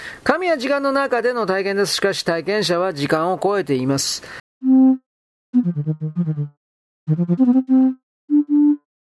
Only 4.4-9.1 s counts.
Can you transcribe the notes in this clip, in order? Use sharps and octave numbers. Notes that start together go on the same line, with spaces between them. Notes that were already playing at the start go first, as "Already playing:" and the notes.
C4
B3
F3
D3
D#3
D#3
F3
D#3
D3
D#3
F3
F3
C4
B3
C4
C4
D4
D4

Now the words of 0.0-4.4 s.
神は時間の中での体験です。しかし体験者は時間を超えています。